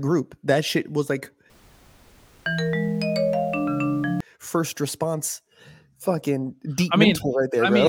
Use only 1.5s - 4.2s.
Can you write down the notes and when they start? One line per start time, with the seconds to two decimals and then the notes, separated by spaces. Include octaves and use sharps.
2.46 E3
2.58 A#4
2.73 G#3
3.02 D#5
3.16 C#5
3.33 F5
3.53 D4
3.67 C#3
3.80 D4
4.04 F3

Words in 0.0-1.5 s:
group. That shit was like